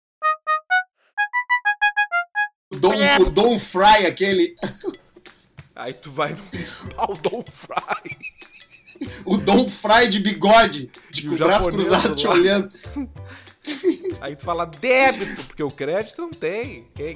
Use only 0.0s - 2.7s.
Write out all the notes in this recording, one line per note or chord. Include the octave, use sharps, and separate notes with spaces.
D#5
D#5
F#5
G#5
B5
B5
G#5
G#5
G#5
F5
G#5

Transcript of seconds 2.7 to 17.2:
Dom, é. o Dom Fry, aquele... Aí tu vai no... O Dom Fry. O Dom Fry de bigode, de com o braço cruzado te olhando. Aí tu fala débito, porque o crédito não tem. Quem,